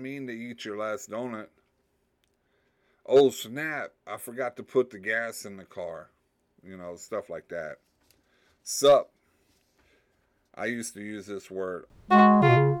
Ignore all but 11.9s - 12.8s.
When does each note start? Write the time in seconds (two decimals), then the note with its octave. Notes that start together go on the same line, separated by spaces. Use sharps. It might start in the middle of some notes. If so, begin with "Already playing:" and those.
12.11 G#3 F#4
12.42 C#3 F4
12.49 B2
12.56 C#3